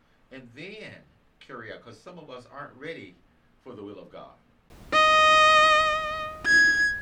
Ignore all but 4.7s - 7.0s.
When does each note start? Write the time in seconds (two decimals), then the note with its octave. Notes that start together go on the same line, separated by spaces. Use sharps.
4.93 D#5
6.46 G#6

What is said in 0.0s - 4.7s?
And then carry out, because some of us aren't ready for the will of God.